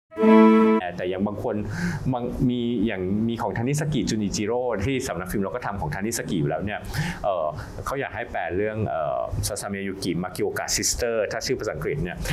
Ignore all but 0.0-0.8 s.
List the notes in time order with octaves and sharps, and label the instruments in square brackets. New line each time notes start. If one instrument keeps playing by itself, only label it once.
[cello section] A3 E4 [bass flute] A4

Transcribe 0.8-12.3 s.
แต่อย่างบางคนบางมีอย่างมีของทานิซากิจุนอิจิโร่ที่สำนักพิมพ์เราก็ทำของทานิซากิอยู่แล้วเนี่ยเออเขาอยากให้แปลเรื่อง ซาซาเมยูกิ Makioka Sisters ถ้าชื่อภาษาอังกฤษเนี่ย